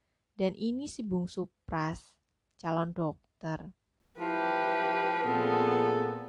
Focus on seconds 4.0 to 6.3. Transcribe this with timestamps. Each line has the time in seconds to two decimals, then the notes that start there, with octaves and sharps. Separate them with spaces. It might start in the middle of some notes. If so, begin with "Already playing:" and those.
4.20 F3 E4 G4 B4
5.26 A#2 B3 C4 G#4 A4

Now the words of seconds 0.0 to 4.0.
Dan ini si bungsu Pras, calon dokter.